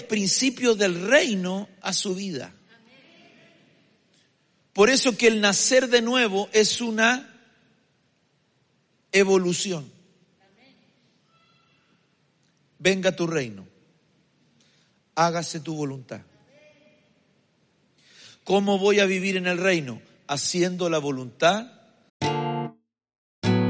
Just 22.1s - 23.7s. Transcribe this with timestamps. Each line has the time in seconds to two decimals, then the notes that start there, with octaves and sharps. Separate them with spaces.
22.22 D3 F3 A#3
23.43 A2 F#3 B3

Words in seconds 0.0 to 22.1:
principios del reino a su vida. Por eso que el nacer de nuevo es una evolución. Venga tu reino. Hágase tu voluntad. ¿Cómo voy a vivir en el reino? Haciendo la voluntad